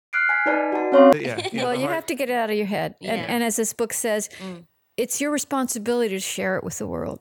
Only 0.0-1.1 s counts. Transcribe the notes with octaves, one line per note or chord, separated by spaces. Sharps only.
F6 F#6 C7 D7
G#5 B6
D#4 B4 D5 A5
F#4 A5
C4 C#4 C#5 F5 C6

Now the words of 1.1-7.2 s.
the- yeah, yeah. well, the you heart- have to get it out of your head. Yeah. And, and as this book says, mm. it's your responsibility to share it with the world.